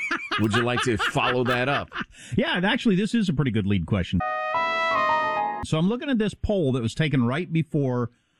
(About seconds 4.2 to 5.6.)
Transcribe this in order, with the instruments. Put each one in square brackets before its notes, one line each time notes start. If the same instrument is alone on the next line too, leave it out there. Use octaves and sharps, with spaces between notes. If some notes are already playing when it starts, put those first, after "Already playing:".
Already playing: [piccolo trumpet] D#5 [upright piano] F#5
[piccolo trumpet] E5 [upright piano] B5
[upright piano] C#6
[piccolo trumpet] D#5 [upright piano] C6
[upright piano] A#5
A5
G#5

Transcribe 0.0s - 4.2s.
Would you like to follow that up? Yeah, actually, this is a pretty good lead question.